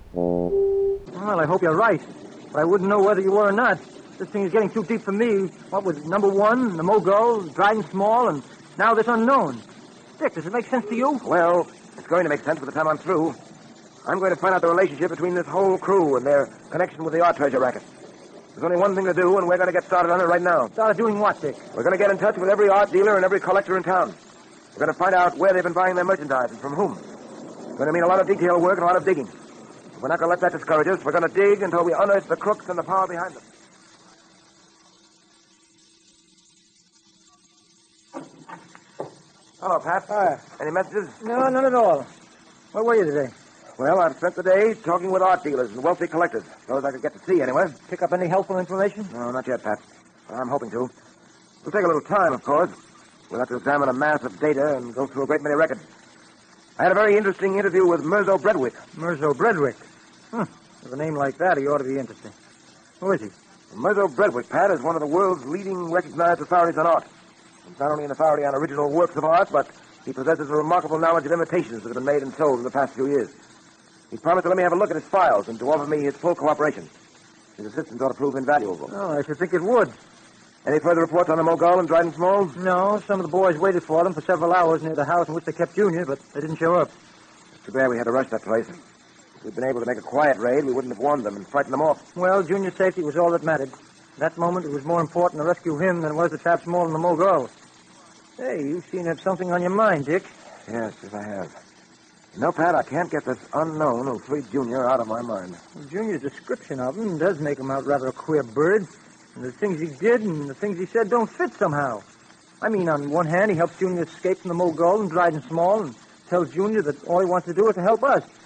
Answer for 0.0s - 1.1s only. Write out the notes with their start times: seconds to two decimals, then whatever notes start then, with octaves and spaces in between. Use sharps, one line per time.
0.16 F2
0.50 G4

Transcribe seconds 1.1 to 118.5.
Well, I hope you're right. But I wouldn't know whether you were or not. This thing is getting too deep for me. What with number one, the Mogul, Dryden Small, and now this unknown. Dick, does it make sense to you? Well, it's going to make sense by the time I'm through. I'm going to find out the relationship between this whole crew and their connection with the art treasure racket. There's only one thing to do, and we're going to get started on it right now. Started doing what, Dick? We're going to get in touch with every art dealer and every collector in town. We're going to find out where they've been buying their merchandise and from whom. It's going to mean a lot of detail work and a lot of digging. We're not going to let that discourage us. We're going to dig until we unearth the crooks and the power behind them. Hello, Pat. Hi. Any messages? No, none at all. Where were you today? Well, I've spent the day talking with art dealers and wealthy collectors. Those I could get to see, anyway. Pick up any helpful information? No, not yet, Pat. But I'm hoping to. It'll take a little time, of course. We'll have to examine a mass of data and go through a great many records. I had a very interesting interview with Mirzo Bredwick. Mirzo Bredwick. Huh. With a name like that, he ought to be interesting. Who is he? Mirzo Bredwick, Pat, is one of the world's leading recognized authorities on art. He's not only an authority on original works of art, but he possesses a remarkable knowledge of imitations that have been made and sold in the past few years. He's promised to let me have a look at his files and to offer me his full cooperation. His assistance ought to prove invaluable. Oh, I should think it would. Any further reports on the Mogul and Dryden Small? No, some of the boys waited for them for several hours near the house in which they kept Junior, but they didn't show up. It's too bad we had to rush that place. If we'd been able to make a quiet raid, we wouldn't have warned them and frightened them off. Well, Junior's safety was all that mattered. At that moment, it was more important to rescue him than it was to trap Small and the Mogul. Hey, you seem to have something on your mind, Dick. Yes, yes, I have. Know, Pat, I can't get this unknown who freed Junior out of my mind. Well, Junior's description of him does make him out rather a queer bird. And the things he did and the things he said don't fit somehow. I mean, on one hand, he helps Junior escape from the Mogul and Dryden Small and tells Junior that all he wants to do is to help us.